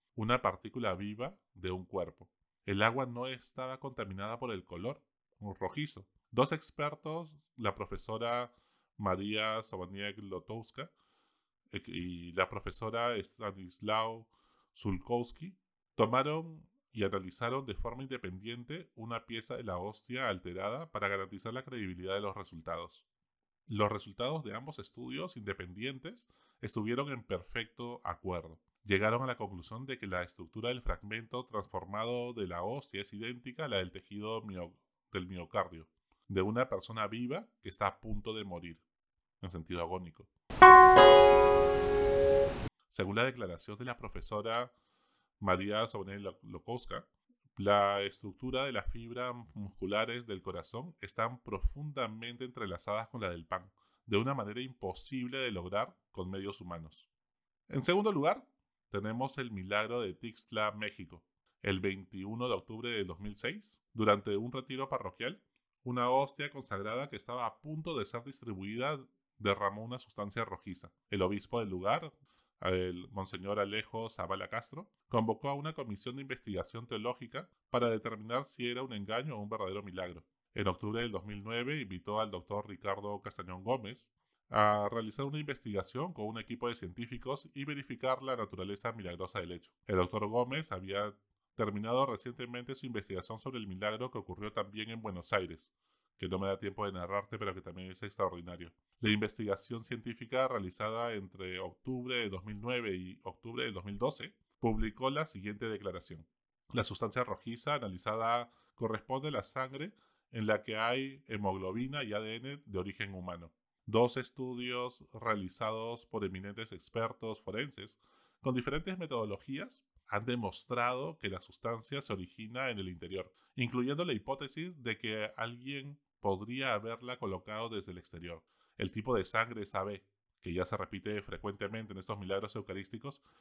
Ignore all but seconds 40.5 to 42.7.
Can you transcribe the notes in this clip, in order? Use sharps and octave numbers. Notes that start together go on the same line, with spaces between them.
F#4 C6
C#4 G#4 B4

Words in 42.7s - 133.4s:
Según la declaración de la profesora María Sobonel Lokowska, la estructura de las fibras musculares del corazón están profundamente entrelazadas con la del pan, de una manera imposible de lograr con medios humanos. En segundo lugar, tenemos el milagro de Tixtla, México. El 21 de octubre de 2006, durante un retiro parroquial, una hostia consagrada que estaba a punto de ser distribuida derramó una sustancia rojiza. El obispo del lugar, el monseñor Alejo Zavala Castro, convocó a una comisión de investigación teológica para determinar si era un engaño o un verdadero milagro. En octubre del 2009 invitó al doctor Ricardo Castañón Gómez a realizar una investigación con un equipo de científicos y verificar la naturaleza milagrosa del hecho. El doctor Gómez había terminado recientemente su investigación sobre el milagro que ocurrió también en Buenos Aires, que no me da tiempo de narrarte, pero que también es extraordinario. La investigación científica realizada entre octubre de 2009 y octubre de 2012 publicó la siguiente declaración. La sustancia rojiza analizada corresponde a la sangre en la que hay hemoglobina y ADN de origen humano. Dos estudios realizados por eminentes expertos forenses con diferentes metodologías han demostrado que la sustancia se origina en el interior, incluyendo la hipótesis de que alguien podría haberla colocado desde el exterior. El tipo de sangre es AB, que ya se repite frecuentemente en estos milagros eucarísticos